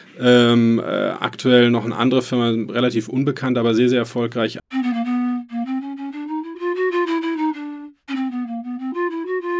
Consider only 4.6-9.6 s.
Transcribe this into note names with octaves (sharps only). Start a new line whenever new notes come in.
C4
B3
A#3
B3
A#3
C4
C#4
C#4
D4
D#4
E4
F#4
F4
F#4
F4
E4
E4
D#4
D4
C#4
C4
B3
A#3
B3
C4
F4
E4
F#4
F4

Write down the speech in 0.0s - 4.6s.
Ähm, äh, aktuell noch eine andere Firma, relativ unbekannt, aber sehr, sehr erfolgreich.